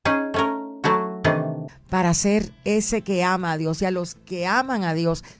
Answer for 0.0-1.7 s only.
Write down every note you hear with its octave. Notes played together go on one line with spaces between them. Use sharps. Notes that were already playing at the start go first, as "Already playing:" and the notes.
C#4 D#4 G#4
A3 C#4 A#4
F#3 A3 E4 F#4
C3 D#3 E3 A3 D4